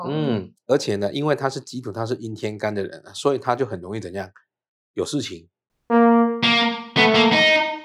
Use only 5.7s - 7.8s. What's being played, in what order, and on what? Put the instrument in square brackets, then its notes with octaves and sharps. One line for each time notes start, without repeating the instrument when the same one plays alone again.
[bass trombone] A#3
[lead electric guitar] A#3
[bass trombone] A3 [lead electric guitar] B3
[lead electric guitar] A#3
D#4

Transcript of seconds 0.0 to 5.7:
嗯，而且呢，因为他是己土，他是阴天干的人，所以他就很容易怎样，有事情。